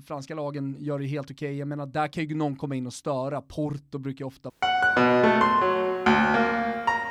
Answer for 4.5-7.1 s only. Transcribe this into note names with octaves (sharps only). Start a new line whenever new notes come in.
F#5
F#6
B2
A3
C6
F#3
D2
A#3
A#5